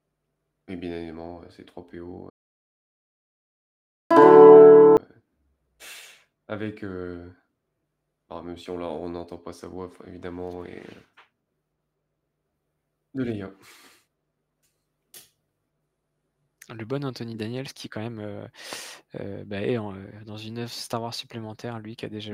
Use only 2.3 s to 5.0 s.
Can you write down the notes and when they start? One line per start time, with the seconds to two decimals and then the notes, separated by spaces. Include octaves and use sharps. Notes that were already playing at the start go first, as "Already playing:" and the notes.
4.10 E4
4.16 D3
4.22 F#3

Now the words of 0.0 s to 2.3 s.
Et bien évidemment, c'est 3PO.